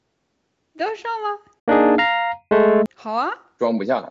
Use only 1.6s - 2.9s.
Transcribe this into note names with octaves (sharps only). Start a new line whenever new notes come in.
A#3 D4 D#4 G#4
F5 A#5
G#3 A3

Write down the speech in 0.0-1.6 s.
都上吗？